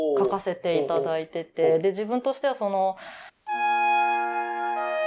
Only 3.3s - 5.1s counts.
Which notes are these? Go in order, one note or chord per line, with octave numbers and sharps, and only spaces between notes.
A#3 F4 G#5
G#5
D#5